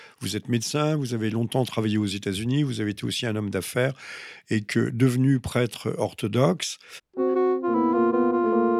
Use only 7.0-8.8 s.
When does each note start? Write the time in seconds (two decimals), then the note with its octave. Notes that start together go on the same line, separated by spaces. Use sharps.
7.16 C4 F#4
7.35 F#4
7.63 A#3 F4
7.75 B3 E4
7.94 A#3 F4
8.13 B3 F4
8.32 F4
8.43 A3
8.52 A#3